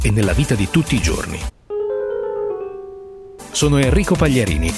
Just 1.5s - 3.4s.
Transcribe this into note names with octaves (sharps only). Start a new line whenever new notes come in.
G#4
A4
C5
B4
A#4
A4
G#4
F#4
G4